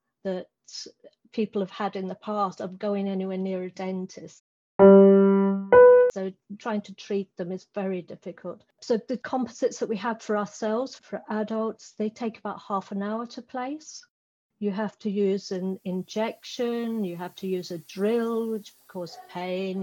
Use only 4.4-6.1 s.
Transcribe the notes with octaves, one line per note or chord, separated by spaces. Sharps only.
G3
B4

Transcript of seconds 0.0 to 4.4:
that people have had in the past of going anywhere near a dentist.